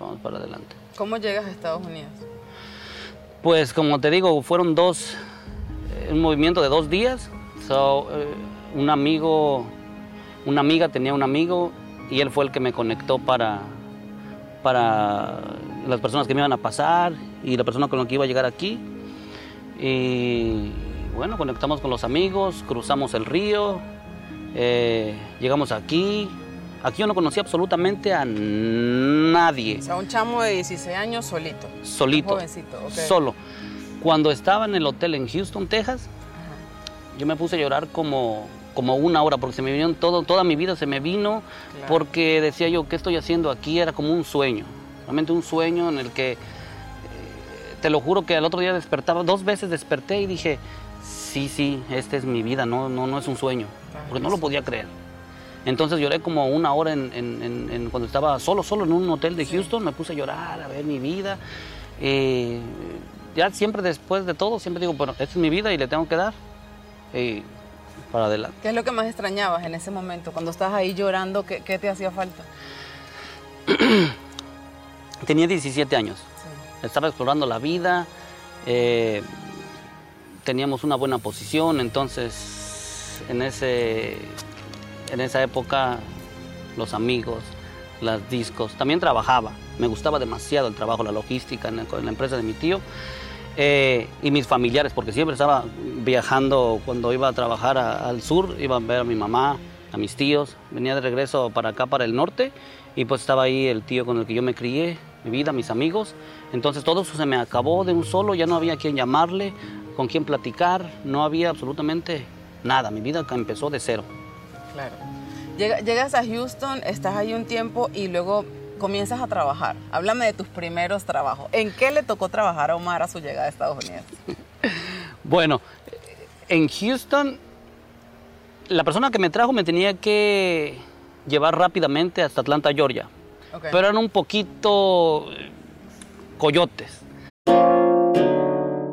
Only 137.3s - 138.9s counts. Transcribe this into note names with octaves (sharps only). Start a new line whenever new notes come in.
F3 A#3 C#4 F4
D3 F#3 B3 D#4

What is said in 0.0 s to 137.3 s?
vamos para adelante. ¿Cómo llegas a Estados Unidos? Pues como te digo, fueron dos, un movimiento de dos días. So, eh, un amigo, una amiga tenía un amigo y él fue el que me conectó para, para las personas que me iban a pasar y la persona con la que iba a llegar aquí. Y bueno, conectamos con los amigos, cruzamos el río Eh, llegamos aquí. Aquí yo no conocía absolutamente a nadie. O sea, un chamo de 16 años solito. Solito. Un jovencito. Solo. Cuando estaba en el hotel en Houston, Texas, yo me puse a llorar como, como una hora porque se me vino todo, toda mi vida se me vino Claro. porque decía yo, ¿qué estoy haciendo aquí? Era como un sueño, realmente un sueño en el que, eh, te lo juro que al otro día despertaba, dos veces desperté y dije, sí, sí, esta es mi vida, no, no, no es un sueño, porque que no lo sí. podía creer. Entonces lloré como una hora en, en- en- en- cuando estaba solo, solo en un hotel de Houston, me puse a llorar, a ver mi vida. Eh, ya siempre después de todo, siempre digo, bueno, esta es mi vida y le tengo que dar. Y para adelante. ¿Qué es lo que más extrañabas en ese momento? Cuando estabas ahí llorando, ¿qué, qué te hacía falta? Tenía 17 años, estaba explorando la vida, eh, teníamos una buena posición, entonces en, ese, en esa época los amigos, las discos, también trabajaba, me gustaba demasiado el trabajo, la logística en, el- en la empresa de mi tío eh, y mis familiares, porque siempre estaba viajando cuando iba a trabajar a- al sur, iba a ver a mi mamá, a mis tíos, venía de regreso para acá, para el norte, y pues estaba ahí el tío con el que yo me crié, mi vida, mis amigos, entonces todo eso se me acabó de un solo, ya no había quien llamarle, con quien platicar, no había absolutamente nada, mi vida empezó de cero. Claro. Llega- llegas a Houston, estás ahí un tiempo y luego comienzas a trabajar. Háblame de tus primeros trabajos. ¿En qué le tocó trabajar a Omar a su llegada a Estados Unidos? Bueno, en Houston, la persona que me trajo me tenía que llevar rápidamente hasta Atlanta, Georgia. Pero eran un poquito eh, coyotes.